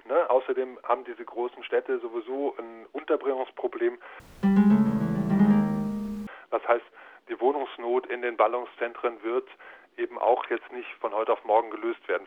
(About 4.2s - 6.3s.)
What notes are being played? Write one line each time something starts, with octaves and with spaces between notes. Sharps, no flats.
G3
G#3
C#3 A3
E2
E3
G3
D#3 G3
D#2 G#3
A#3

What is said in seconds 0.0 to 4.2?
Ne? Außerdem haben diese großen Städte sowieso ein Unterbringungsproblem.